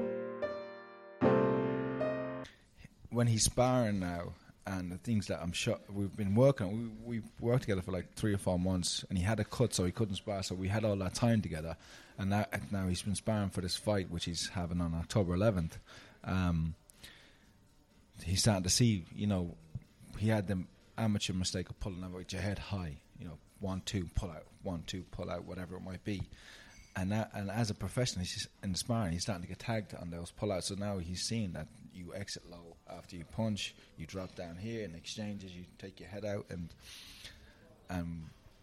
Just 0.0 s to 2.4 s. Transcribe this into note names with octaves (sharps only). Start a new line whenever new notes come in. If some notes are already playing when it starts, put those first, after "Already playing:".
Already playing: A#2 G3 A#3 C5
D5
C2 A#2 A3 C4
D#5